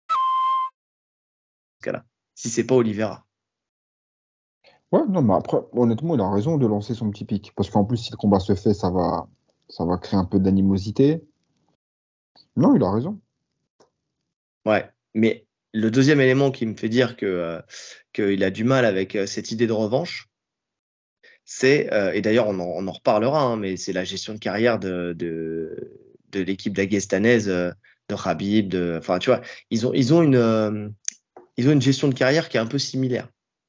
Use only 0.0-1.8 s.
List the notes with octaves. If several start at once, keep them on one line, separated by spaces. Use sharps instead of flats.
E6
C6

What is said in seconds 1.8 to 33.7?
cas-là Si c'est pas Oliveira? Ouais, non, mais après, honnêtement, il a raison de lancer son petit pic. Parce qu'en plus, si le combat se fait, ça va, ça va créer un peu d'animosité. Non, il a raison. Ouais, mais le deuxième élément qui me fait dire que euh, qu'il a du mal avec euh, cette idée de revanche, c'est, euh, et d'ailleurs on en, on en reparlera, hein, mais c'est la gestion de carrière de, de, de l'équipe d'Aguestanaise, de Habib, de, enfin tu vois, ils ont, ils ont une, ils ont une gestion de carrière qui est un peu similaire.